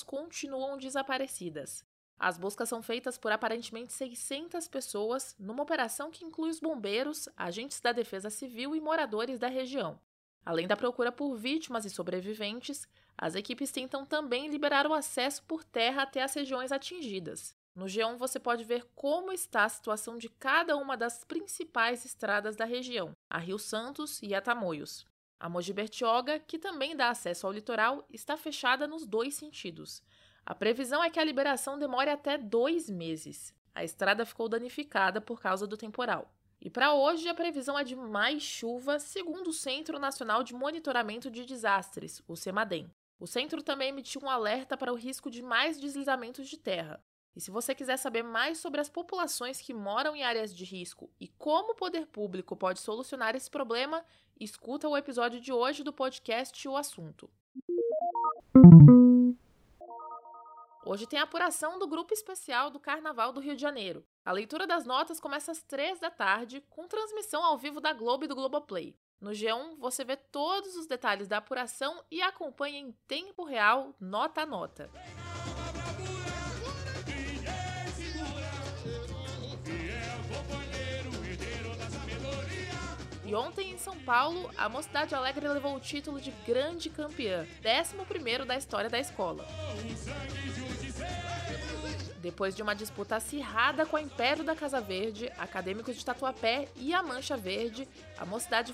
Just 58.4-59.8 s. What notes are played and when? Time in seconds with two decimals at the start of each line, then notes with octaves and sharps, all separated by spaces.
58.55 C4
58.64 F3
58.72 E3
58.80 D3
58.88 B3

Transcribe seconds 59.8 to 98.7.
Hoje tem a apuração do grupo especial do Carnaval do Rio de Janeiro. A leitura das notas começa às 3 da tarde, com transmissão ao vivo da Globo e do Globoplay. No G1, você vê todos os detalhes da apuração e acompanha em tempo real, nota a nota. E ontem em São Paulo, a Mocidade Alegre levou o título de grande campeã, 11 da história da escola. Depois de uma disputa acirrada com a Império da Casa Verde, Acadêmicos de Tatuapé e a Mancha Verde, a Mocidade